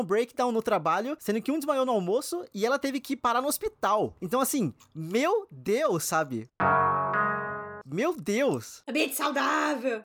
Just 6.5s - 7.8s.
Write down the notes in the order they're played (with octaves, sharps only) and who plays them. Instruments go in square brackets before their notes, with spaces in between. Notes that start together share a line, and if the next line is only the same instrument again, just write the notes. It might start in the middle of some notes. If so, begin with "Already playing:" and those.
[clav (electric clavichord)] F#2 C#3 F#3
G#3